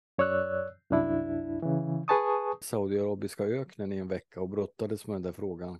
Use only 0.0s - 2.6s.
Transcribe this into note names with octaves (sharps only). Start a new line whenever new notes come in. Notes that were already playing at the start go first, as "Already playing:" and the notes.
F#2 C#5 D5 E6 F#6
C2 F#2 D4 E4
C#3 E3
G#4 B4 G#5 A5 C#6 D#6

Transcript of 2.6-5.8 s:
saudiarabiska öknen i en vecka och brottades med den där frågan.